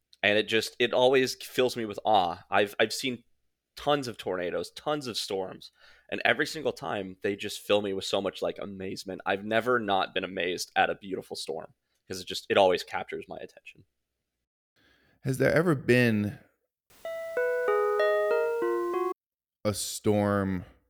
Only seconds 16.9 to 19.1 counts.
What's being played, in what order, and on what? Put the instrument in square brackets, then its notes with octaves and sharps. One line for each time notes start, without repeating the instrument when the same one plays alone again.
[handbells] E5
B4
G#4
D#5
A#4
F4
F#4